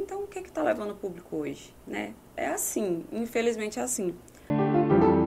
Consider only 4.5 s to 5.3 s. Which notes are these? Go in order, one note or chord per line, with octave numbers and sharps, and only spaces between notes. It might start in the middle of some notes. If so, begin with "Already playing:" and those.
Already playing: D3 A3 D4
G4
F4
F2 E3 G3 G4
A4